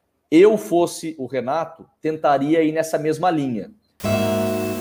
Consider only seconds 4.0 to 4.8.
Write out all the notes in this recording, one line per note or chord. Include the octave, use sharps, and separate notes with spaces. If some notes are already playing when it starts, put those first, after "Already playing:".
G#2 A#3 F#4 E5